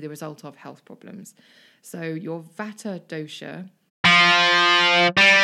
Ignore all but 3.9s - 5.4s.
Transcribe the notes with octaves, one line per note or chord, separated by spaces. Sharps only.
F3
G3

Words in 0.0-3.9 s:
the result of health problems. So your Vata dosha